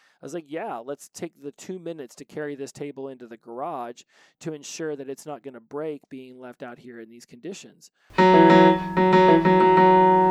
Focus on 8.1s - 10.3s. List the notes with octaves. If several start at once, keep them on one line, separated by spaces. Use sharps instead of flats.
F#3
E3
F#3
F#3
F#3
E3
F#3
F#3
F#3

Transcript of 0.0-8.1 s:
I was like, yeah, let's take the two minutes to carry this table into the garage to ensure that it's not going to break being left out here in these conditions.